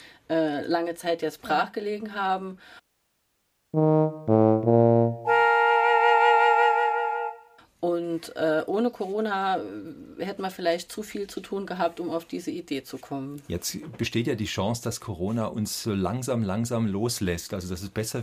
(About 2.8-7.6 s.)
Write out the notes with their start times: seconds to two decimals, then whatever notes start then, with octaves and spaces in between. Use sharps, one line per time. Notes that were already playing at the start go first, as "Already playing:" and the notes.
3.74 D#3
4.28 A2
4.64 A#2
5.25 A#4 F5 G#5 A5